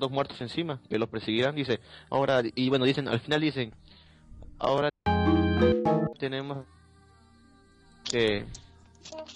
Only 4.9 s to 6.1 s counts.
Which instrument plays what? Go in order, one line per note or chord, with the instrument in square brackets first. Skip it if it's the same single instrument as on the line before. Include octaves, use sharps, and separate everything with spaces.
[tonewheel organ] F2 G#3 G5 [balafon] G#5
[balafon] D#4 E4
A3 F4 B4
[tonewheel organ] D#3 E3 A3 [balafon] A#4 D#5 G#5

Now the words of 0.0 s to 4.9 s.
dos muertos encima que lo perseguirán. Dice, ahora, y bueno, dicen, al final dicen, ahora